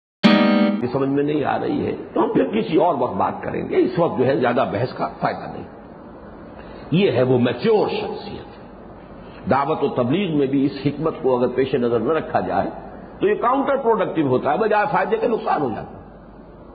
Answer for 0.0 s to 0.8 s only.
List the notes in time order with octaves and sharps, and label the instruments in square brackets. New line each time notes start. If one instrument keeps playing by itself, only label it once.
[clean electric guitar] G3 G#3 A#3 B3 D#4